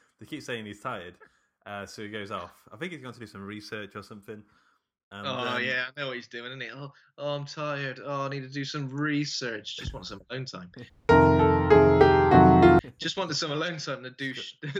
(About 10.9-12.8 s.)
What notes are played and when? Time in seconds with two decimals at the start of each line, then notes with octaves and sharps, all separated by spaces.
11.09 F2 C3 D#3 A#4
11.39 A4
11.70 F2 C3 D#3 G#4
12.01 G4
12.31 F2 C3 D#3 F#3 F#4
12.62 F4